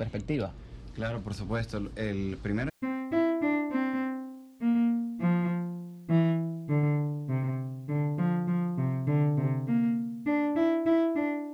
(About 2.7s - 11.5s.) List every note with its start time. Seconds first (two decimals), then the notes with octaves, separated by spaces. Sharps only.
2.82 C4
3.12 E4
3.42 D4
3.71 C4
4.61 A#3
5.20 F3
6.09 E3
6.69 D3
7.29 C3
7.88 D3
8.18 F3
8.48 F3
8.78 C3
9.07 D3
9.37 C3
9.67 A#3
10.26 D4
10.56 E4
10.86 E4
11.16 D4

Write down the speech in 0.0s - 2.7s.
perspectiva. Claro, por supuesto. El primero